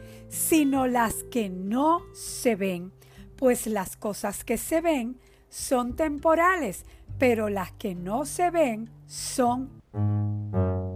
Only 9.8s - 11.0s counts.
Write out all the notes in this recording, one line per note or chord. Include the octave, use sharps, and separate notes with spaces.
G#2
F#2